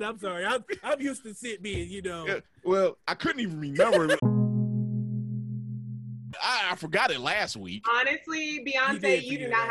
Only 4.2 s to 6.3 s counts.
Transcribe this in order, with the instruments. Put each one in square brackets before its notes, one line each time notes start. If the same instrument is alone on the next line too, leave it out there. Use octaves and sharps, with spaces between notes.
[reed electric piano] B2 G#3